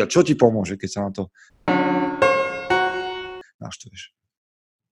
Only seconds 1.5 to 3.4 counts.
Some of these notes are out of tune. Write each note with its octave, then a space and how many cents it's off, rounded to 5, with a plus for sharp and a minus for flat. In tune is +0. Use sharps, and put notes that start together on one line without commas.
D3 +10 F#3 -40 C#4 +0
C5 +45 F5 +35 C#6 +0
F#4 +0 A#5 +0